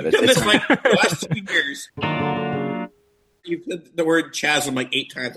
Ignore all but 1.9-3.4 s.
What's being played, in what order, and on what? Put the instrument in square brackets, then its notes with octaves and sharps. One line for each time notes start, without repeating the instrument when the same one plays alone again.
[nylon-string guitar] D3
[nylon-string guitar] D#3 [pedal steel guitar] F#3 A#3 D4 F4 A#4
[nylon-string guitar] D3
D3
C#3